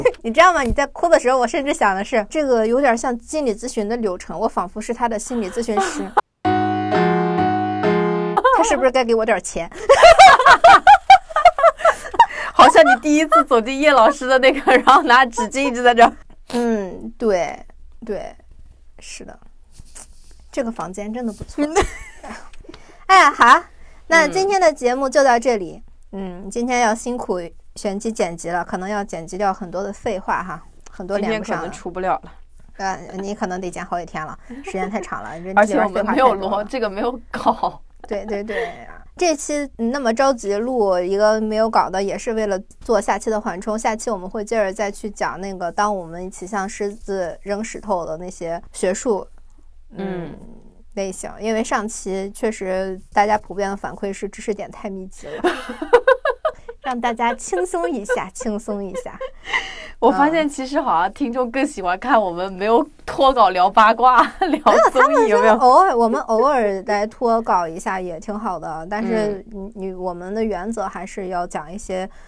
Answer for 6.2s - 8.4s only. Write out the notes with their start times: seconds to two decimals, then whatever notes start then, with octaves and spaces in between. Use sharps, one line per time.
6.45 G#2 F#4
6.91 F3 G#3 F#4
7.38 G#2 F#4
7.83 F3 G#3